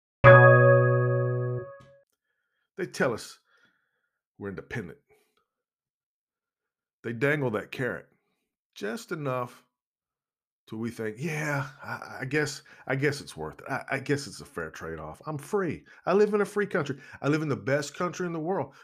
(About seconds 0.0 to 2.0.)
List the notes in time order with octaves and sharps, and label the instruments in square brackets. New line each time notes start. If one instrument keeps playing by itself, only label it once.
[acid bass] B2 [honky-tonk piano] C#5 D#6 G#6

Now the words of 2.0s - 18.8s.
They tell us we're independent. They dangle that carrot just enough Do we think, yeah, I, I guess, I guess it's worth it. I, I guess it's a fair trade-off. I'm free. I live in a free country. I live in the best country in the world.